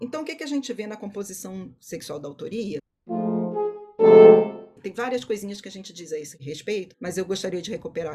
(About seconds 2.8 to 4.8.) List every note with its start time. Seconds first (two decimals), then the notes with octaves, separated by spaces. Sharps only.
3.08 G#2 F3 A3 F4
3.53 G#4
3.99 D2 C3 F3 G#3 A4